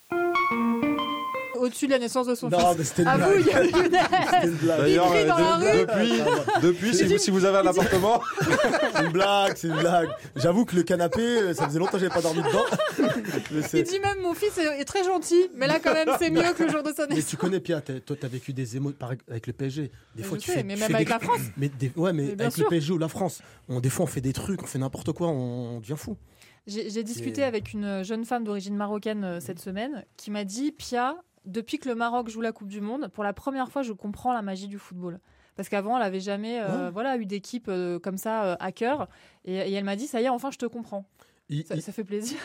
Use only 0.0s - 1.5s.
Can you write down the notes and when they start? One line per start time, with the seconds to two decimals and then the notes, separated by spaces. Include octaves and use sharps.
0.12 F4
0.35 C#6
0.51 A#3
0.83 D4
0.99 C6
1.34 C5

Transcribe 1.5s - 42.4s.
au-dessus de la naissance de son non, fils. Mais c'était une blague. Younes. D'ailleurs, euh, depuis, depuis, si vous, si vous avez un appartement, c'est une blague, c'est une blague. J'avoue que le canapé, euh, ça faisait longtemps que j'avais pas dormi dedans. il dit même mon fils est très gentil, mais là quand même c'est mieux que le jour de sa naissance. Mais tu connais Pia, toi t'as vécu des émotions avec le PSG. Des fois tu fais, mais même avec la France. Mais ouais, mais, avec le PSG ou la France, on des fois on fait des trucs, on fait n'importe quoi, on devient fou. J'ai discuté avec une jeune femme d'origine marocaine euh, cette semaine qui m'a dit Pia, depuis que le Maroc joue la Coupe du Monde, pour la première fois, je comprends la magie du football. Parce qu'avant, elle avait jamais euh, voilà, eu d'équipe euh, comme ça à cœur. Et, elle m'a dit Ça y est, enfin, je te comprends. ça, fait plaisir.